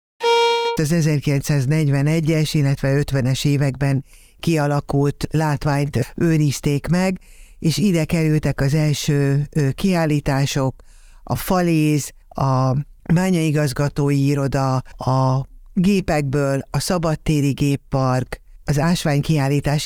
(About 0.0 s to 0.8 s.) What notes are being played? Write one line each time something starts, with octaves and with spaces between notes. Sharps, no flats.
A#4